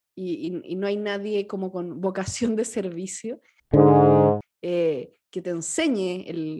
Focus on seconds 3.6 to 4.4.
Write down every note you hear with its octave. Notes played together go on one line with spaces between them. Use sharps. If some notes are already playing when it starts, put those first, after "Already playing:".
G#2 D3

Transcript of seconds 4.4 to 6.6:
eh, que te enseñe